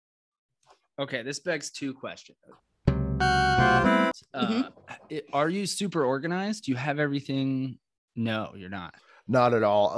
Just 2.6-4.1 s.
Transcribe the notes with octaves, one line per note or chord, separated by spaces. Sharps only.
C#2 C3 F#3
F#4 F6 G6
B1 C3 A3 F4 G4 C5
G3 A3 B3 C4 E4 B4